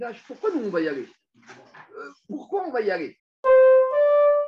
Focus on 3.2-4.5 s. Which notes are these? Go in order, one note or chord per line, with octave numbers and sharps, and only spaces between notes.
C5
D5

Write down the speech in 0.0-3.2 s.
Pourquoi nous, on va y aller? Euh, Pourquoi on va y aller?